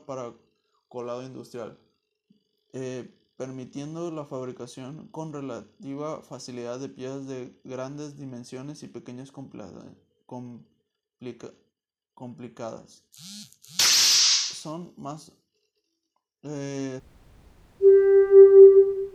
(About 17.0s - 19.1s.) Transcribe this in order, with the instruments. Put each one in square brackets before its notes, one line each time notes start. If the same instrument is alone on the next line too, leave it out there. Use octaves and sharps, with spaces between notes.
[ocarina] G4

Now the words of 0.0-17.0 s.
para colado industrial, eh, permitiendo la fabricación con relativa facilidad de piezas de grandes dimensiones y pequeñas complicadas. Son más, eh,